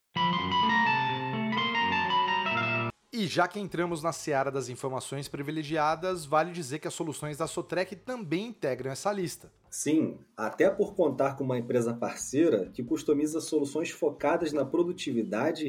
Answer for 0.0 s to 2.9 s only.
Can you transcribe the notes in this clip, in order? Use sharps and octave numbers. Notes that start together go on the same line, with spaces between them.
F3 B5
C6
F#2
B5
A3
A#5
C3 A5
C3
A3
B5
A#3 C6
A#5
F#2
A5
F#3
B5
G3 A#5
A#2 E5
F5
E5
G3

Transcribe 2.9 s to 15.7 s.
E já que entramos na seara das informações privilegiadas, vale dizer que as soluções da Sotrec também integram essa lista. Sim, até por contar com uma empresa parceira que customiza soluções focadas na produtividade e